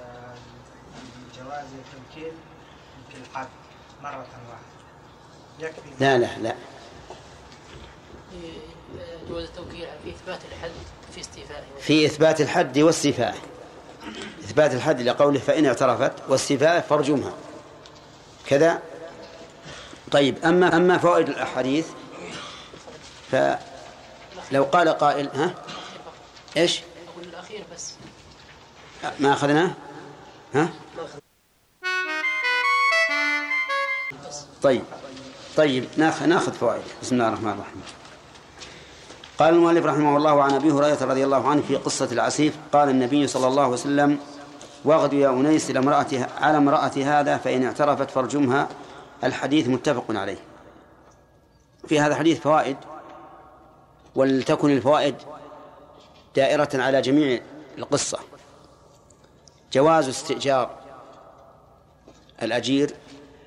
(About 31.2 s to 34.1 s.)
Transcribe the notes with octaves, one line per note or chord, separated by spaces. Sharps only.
F#4
D#4
C6
B4
C#6
E5
D4
C6
C#5
C6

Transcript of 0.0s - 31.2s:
جواز التمكين يمكن الحد مرة واحدة. يكفي. لا لا لا. جواز التوكيل في إثبات الحد في استيفائه في إثبات الحد واستيفائه إثبات الحد لقوله فإن اعترفت واستيفائه فارجمها. كذا؟ طيب أما أما فوائد الأحاديث فلو قال قائل ها؟ إيش؟ ما أخذناه ها؟